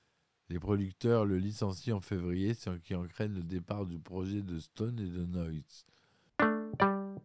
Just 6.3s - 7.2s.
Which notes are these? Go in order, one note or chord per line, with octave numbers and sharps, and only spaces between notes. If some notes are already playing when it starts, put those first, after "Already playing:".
A3 D4
G3 D5